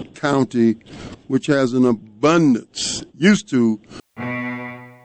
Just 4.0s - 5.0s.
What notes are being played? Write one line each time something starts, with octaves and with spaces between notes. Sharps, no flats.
B2